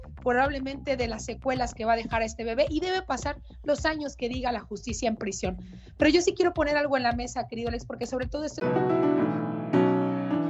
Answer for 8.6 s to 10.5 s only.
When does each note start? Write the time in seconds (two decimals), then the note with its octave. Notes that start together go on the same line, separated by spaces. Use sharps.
8.61 C#2 B2 F#3 B4
8.76 F#4
8.89 E4
9.03 D4
9.18 B1 A2 E3
9.73 B1 B2 F#3 C#4
10.30 E3 D4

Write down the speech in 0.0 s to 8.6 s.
probablemente de las secuelas que va a dejar a este bebé y debe pasar los años que diga la justicia en prisión. Pero yo sí quiero poner algo en la mesa, querido Alex, porque sobre todo esto